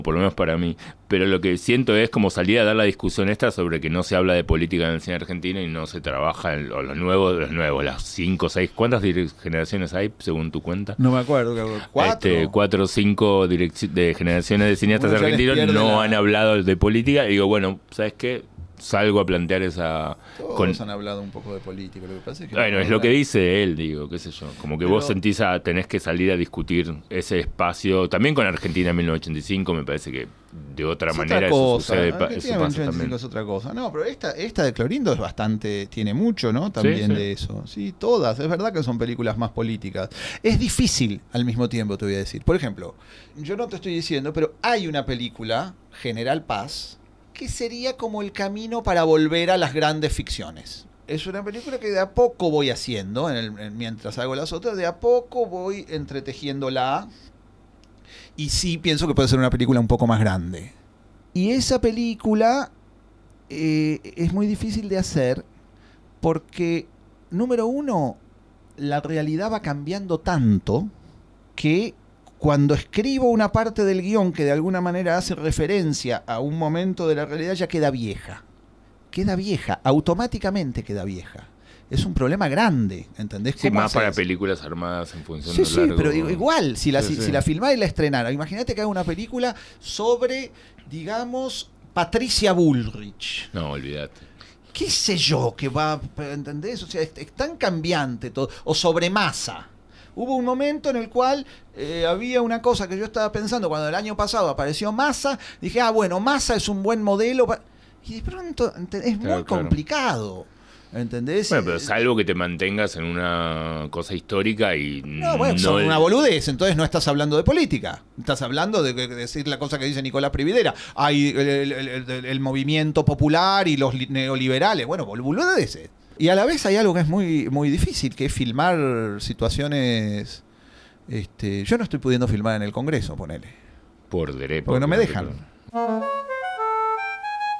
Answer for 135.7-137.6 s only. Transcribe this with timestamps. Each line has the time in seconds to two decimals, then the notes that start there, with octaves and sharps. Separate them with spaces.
135.74 A#3
135.87 A3
136.01 C#5
136.29 C5
136.43 F#5
136.58 A4
136.97 G5
137.23 G#5
137.39 G#5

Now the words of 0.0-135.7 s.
por lo menos para mí, pero lo que siento es como salir a dar la discusión esta sobre que no se habla de política en el cine argentino y no se trabaja en lo- los nuevos, los nuevos, las 5 seis, ¿cuántas direc- generaciones hay según tu cuenta? No me acuerdo, cuatro. Este, cuatro o cinco de generaciones de cineastas argentinos no la- han hablado de política y digo, bueno, ¿sabes qué? Salgo a plantear esa... Todos con- han hablado un poco de política, lo que pasa es que... bueno, es lo que dice él, digo, qué sé yo. Como que Pero- vos sentís a, tenés que salir a discutir ese espacio. También con Argentina en 1985 me parece que de otra Es manera otra eso cosa. sucede, eso pasa 85 también. es otra cosa. No, pero esta, esta de Clorindo es bastante, tiene mucho, ¿no? También sí. de eso. Sí, todas. Es verdad que son películas más políticas. Es difícil al mismo tiempo, te voy a decir. Por ejemplo, yo no te estoy diciendo, pero hay una película, General Paz, que sería como el camino para volver a las grandes ficciones. Es una película que de a poco voy haciendo, en el- en- mientras hago las otras, de a poco voy entretejiéndola. Y sí pienso que puede ser una película un poco más grande. Y esa película eh, es muy difícil de hacer porque, número uno, la realidad va cambiando tanto que cuando escribo una parte del guion que de alguna manera hace referencia a un momento de la realidad ya queda vieja. Queda vieja, automáticamente queda vieja. Es un problema grande, ¿entendés? Sí, ¿Cómo más para películas armadas en función Sí, de sí, largo. pero digo, igual, si la, Sí, si, sí. si la filmara y la estrenara, imagínate que haga una película sobre, digamos, Patricia Bullrich. No, olvídate. ¿Qué sé yo que va, ¿entendés? O sea, es, es tan cambiante todo. O sobre masa. Hubo un momento en el cual eh, había una cosa que yo estaba pensando cuando el año pasado apareció Massa. Dije, ah, bueno, Massa es un buen modelo. pa-". Y de pronto es Claro, muy claro. complicado. ¿Entendés? Bueno, pero salvo que te mantengas en una cosa histórica y No, bueno, son una boludez, entonces no estás hablando de política. Estás hablando de, de decir la cosa que dice Nicolás Prividera. Hay el, el- el- el- el movimiento popular y los li- neoliberales. Bueno, bol- boludeces. Y a la vez hay algo que es muy, muy difícil, que es filmar situaciones... Este, yo no estoy pudiendo filmar en el Congreso, ponele. Por derecho. Porque no me dejan.